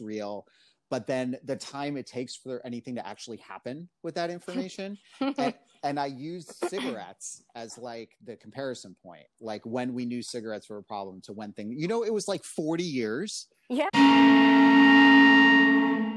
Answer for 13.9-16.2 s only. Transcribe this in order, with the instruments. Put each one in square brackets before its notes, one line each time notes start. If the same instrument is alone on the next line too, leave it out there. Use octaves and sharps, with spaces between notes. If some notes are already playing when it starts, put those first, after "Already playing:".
[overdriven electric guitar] A3 A#3 [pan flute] C#4 [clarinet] A#5